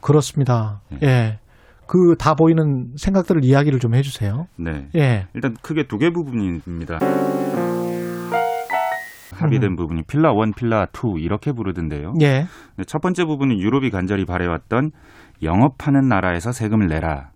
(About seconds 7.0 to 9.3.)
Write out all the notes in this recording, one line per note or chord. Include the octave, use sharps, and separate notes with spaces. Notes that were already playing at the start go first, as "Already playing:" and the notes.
D3 G3 C4 C#4 F#4
A#2 F3
A#4 F5 F#5
E5 F#5 A5 A#5 B6
A#6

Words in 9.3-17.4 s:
합의된 음. 부분이 필라 1, 필라 2 이렇게 부르던데요. 예. 네, 첫 번째 부분은 유럽이 간절히 바래왔던 영업하는 나라에서 세금을 내라.